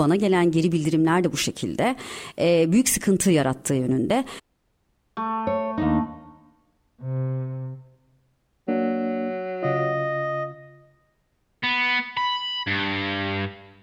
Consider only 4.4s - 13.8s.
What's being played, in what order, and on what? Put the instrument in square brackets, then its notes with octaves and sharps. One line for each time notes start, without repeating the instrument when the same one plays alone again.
[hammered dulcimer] A3
[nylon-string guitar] C#5
D#2 D4 D#4
[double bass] C3
[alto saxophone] F#3 [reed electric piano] A#3 D4
[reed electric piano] C#3 F4 [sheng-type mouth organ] D#5
[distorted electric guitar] B3
B5
G2